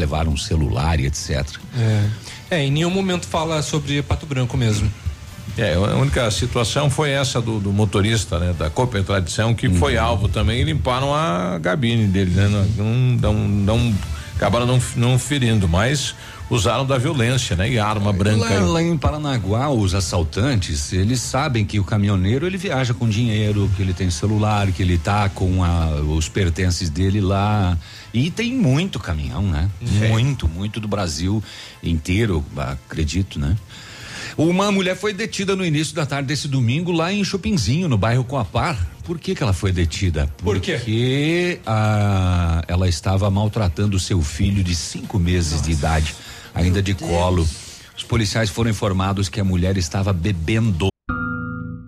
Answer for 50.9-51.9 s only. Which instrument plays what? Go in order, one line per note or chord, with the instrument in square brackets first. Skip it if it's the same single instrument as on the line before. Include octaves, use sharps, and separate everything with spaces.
[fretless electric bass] A1 F2 B3 [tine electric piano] D6 D#6 F6